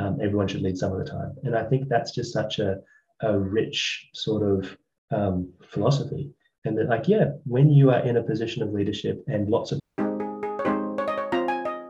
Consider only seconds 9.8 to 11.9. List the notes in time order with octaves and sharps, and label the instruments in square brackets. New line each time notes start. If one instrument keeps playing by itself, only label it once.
[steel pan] G#3 C4 D#4 G4
G#4
G#4
C#5
G#3 C4 D#4 G4 C5
C#5
D#5
C#5
C4 F4 A#5
G#5
D#5